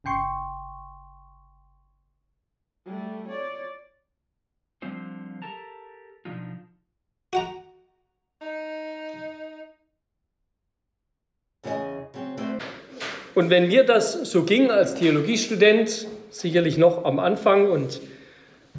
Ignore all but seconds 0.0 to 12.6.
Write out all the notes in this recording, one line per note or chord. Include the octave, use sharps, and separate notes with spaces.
G1 C#3 G5 C6 C#6
G3 A3
C#5 D5
D3 F3 G3 C4 F4 C5
G4 A4 A#4 A5 A#5
B2 D3 F3 D4 D#4 F4
F#4 F#5 A#5
D#4
E2 C#3 G4 G#4 D#5 G#5
C#3 F#3 C4
D3 A3 C4 E4 B4 C5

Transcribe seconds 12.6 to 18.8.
Und wenn mir das so ging als Theologiestudent, sicherlich noch am Anfang, und,